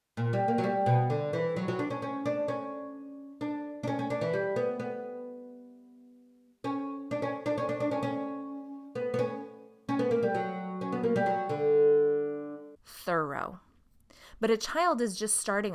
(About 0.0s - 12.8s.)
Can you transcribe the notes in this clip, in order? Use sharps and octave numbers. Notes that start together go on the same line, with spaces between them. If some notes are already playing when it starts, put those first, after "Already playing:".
A#2
G3
A#3
F#3
G3
B2
D3
E3
F#3
F#3
D4
C#4
C#4
D4
C#4
D4
D4
C#4
C#4
D4
E3
G3
B3
B3
C#4
D4
C#4
D4
C#4
D4
D4
C#4
C#4
B3
B3
C#4
C#4
B3
A#3
G3
F#3
C#4
B3
A#3
G3
F#3
D3